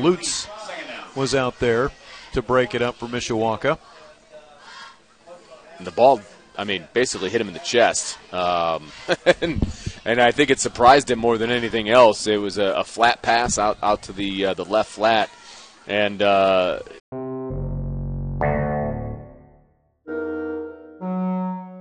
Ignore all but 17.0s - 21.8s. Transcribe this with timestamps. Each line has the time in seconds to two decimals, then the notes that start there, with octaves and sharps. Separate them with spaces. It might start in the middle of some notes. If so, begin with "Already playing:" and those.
17.12 C3
17.50 F#1
18.41 D2
18.82 D1
20.07 E2 D#4 A#4
21.01 F#3